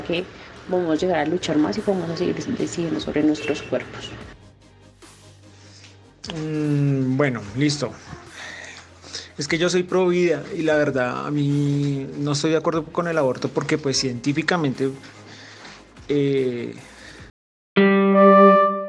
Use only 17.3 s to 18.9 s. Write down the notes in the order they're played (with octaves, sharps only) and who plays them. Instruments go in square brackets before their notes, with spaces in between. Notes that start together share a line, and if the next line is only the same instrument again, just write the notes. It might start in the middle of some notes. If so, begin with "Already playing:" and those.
[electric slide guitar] G3
[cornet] D5